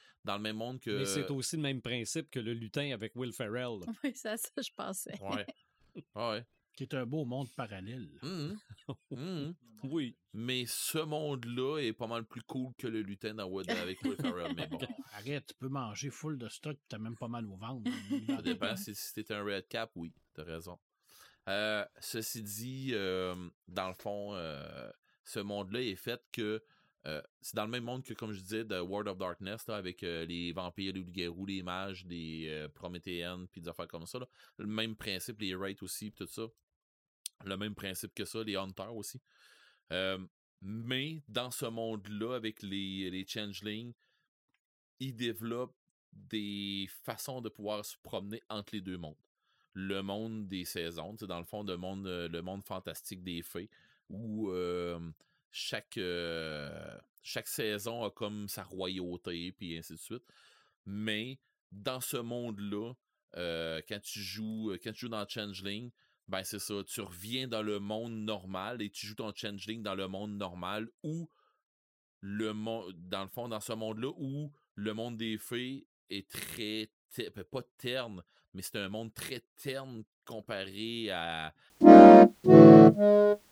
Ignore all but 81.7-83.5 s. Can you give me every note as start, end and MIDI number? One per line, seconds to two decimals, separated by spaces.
81.83 82.22 55
81.83 82.22 56
81.83 82.22 58
81.83 82.22 61
81.83 82.22 63
81.83 82.22 65
82.47 82.87 45
82.47 82.87 50
82.47 82.87 52
82.47 82.87 57
82.47 82.87 66
82.95 83.32 56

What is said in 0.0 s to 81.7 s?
Dans le même monde que. Mais c'est aussi le même principe que le lutin avec Will Ferrell. Oui, ça que je pensais. Ouais. ouais. Qui est un beau monde parallèle. Mhm. Mhm. Oui. Mais ce monde-là est pas mal plus cool que le lutin dans Wood avec Will Ferrell. Mais bon, Arrête, tu peux manger full de stock, t'as même pas mal au ventre. ça dépend. Si, si t'es un Red Cap, oui, t'as raison. Euh, ceci dit, euh, dans le fond, euh, ce monde-là est fait que euh, c'est dans le même monde que, comme je disais, de World of Darkness, là, avec euh, les vampires, les loups-garous, les mages, les euh, prométhéennes, puis des affaires comme ça. là. Le même principe, les raids aussi, puis tout ça. Le même principe que ça, les hunters aussi. Euh, mais dans ce monde-là, avec les, changelings, ils développent des façons de pouvoir se promener entre les deux mondes. Le monde des saisons, c'est dans le fond le monde, euh, le monde fantastique des fées, où euh, chaque, saison a comme sa royauté, puis ainsi de suite. Mais dans ce monde-là, quand tu joues, quand tu joues dans Changeling, ben c'est ça, tu reviens dans le monde normal et tu joues ton Changeling dans le monde normal où le monde, dans le fond, dans ce monde-là où le monde des fées est très, ben, pas terne, mais c'est un monde très terne comparé à